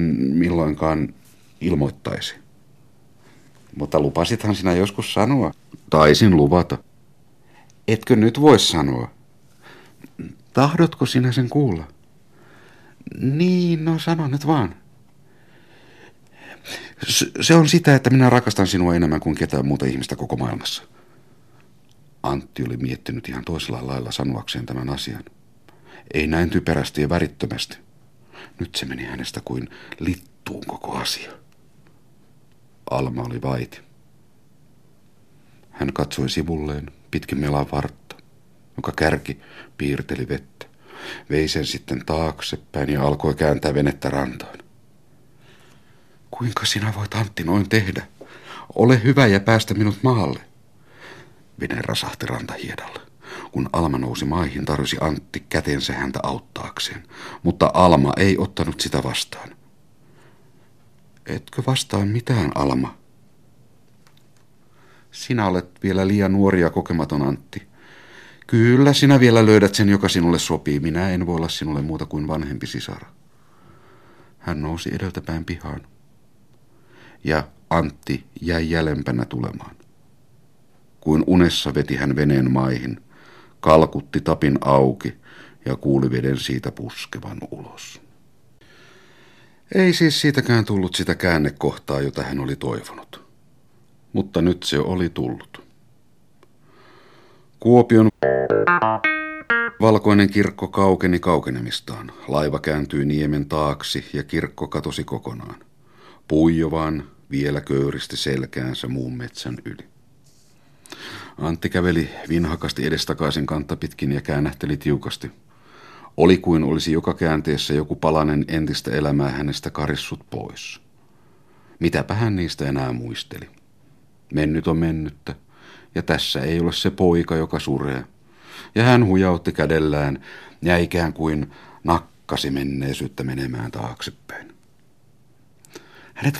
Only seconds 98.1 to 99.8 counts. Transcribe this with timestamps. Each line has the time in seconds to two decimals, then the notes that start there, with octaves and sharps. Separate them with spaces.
98.23 C2
98.50 G#1
98.67 F3
98.82 A2
99.04 D#4
99.50 A#3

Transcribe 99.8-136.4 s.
valkoinen kirkko kaukeni kaukenemistaan. Laiva kääntyi niemen taaksi ja kirkko katosi kokonaan. Puijo vaan vielä köyristi selkäänsä muun metsän yli. Antti käveli vinhakasti edestakaisin kantta pitkin ja käännähteli tiukasti. Oli kuin olisi joka käänteessä joku palanen entistä elämää hänestä karissut pois. Mitäpä hän niistä enää muisteli. Mennyt on mennyttä, ja tässä ei ole se poika, joka suree. Ja hän hujautti kädellään ja ikään kuin nakkasi menneisyyttä menemään taaksepäin. Hänet